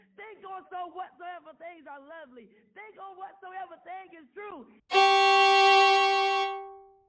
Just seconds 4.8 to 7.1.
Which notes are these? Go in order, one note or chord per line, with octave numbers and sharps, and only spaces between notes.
G4 C#6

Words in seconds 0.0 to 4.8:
Think on so whatsoever things are lovely. Think on whatsoever thing is true.